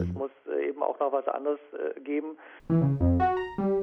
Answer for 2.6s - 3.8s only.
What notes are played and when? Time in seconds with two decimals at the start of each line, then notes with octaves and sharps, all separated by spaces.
2.70 E3
2.81 C#3
3.00 F2
3.20 F#4
3.37 A#5
3.58 G3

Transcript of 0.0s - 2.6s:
Es muss eben auch noch was anderes geben